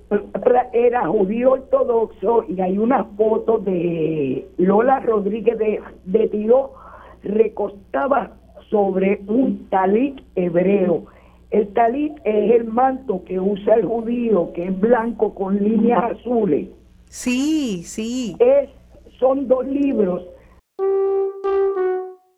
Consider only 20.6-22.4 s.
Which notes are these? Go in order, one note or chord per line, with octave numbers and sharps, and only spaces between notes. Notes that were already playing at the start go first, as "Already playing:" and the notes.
G4
G4
F#4